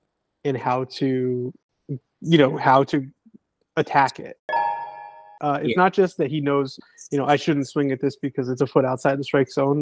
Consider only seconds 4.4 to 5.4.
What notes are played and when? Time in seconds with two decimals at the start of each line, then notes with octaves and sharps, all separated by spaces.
4.49 D#5
4.53 A#5
4.56 G#5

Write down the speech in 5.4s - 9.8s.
Uh, it's yeah. not just that he knows, you know, I shouldn't swing at this because it's a foot outside the strike zone.